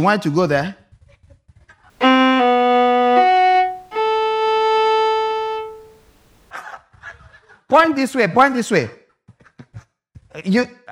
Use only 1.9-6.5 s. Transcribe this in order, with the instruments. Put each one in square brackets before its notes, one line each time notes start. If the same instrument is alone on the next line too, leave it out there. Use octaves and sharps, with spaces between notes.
[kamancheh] C4
B3
F#4
A4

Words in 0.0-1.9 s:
You wanted to go there.